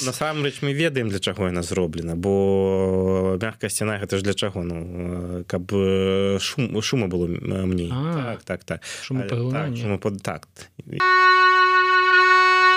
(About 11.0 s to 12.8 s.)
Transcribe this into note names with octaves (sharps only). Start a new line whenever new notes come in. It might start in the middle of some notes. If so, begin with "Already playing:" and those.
Already playing: F#4
F#4